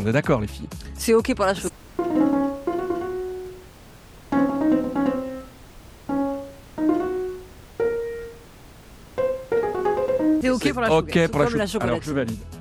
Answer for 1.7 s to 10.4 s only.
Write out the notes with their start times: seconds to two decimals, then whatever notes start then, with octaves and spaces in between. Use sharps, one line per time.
1.99 F4
2.10 D#4
2.15 C4
2.20 C#4
2.33 C#4
2.67 F4
2.78 F#4
2.90 F4
3.01 F#4
4.32 C#4
4.37 C4
4.49 C#4
4.61 D#4
4.72 C4
4.84 C4
4.95 C#4
5.06 C4
6.09 C#4
6.78 D#4
6.89 F4
7.00 F#4
7.80 A#4
9.18 C5
9.52 A#4
9.63 G#4
9.74 F#4
9.85 G#4
9.97 C5
10.08 C5
10.19 D#4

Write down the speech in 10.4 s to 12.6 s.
C'est OK pour la Ok chouquette. pour la, Comme la chou- Alors je valide.